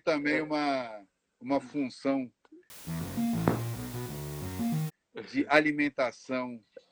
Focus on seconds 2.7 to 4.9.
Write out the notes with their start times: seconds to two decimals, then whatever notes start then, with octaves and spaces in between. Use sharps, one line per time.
2.87 E2
3.01 F#1
3.17 A#3
3.33 A1
3.51 A#2
3.75 B1
3.93 B2
4.09 D2
4.42 F#2
4.59 A#3
4.72 D#3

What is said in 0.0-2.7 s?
também uma, uma função